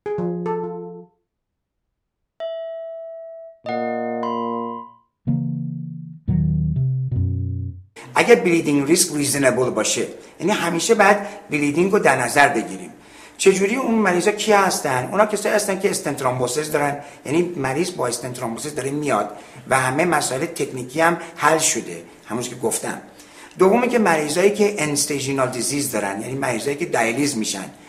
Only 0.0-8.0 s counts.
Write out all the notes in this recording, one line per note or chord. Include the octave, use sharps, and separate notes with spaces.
G#4
F3
A4
F4
E5
A#2 D#5 F#5
B5 C6
C#3 E3 A#3
D#2 A#2 D#3 F#3
C3
F#2 B2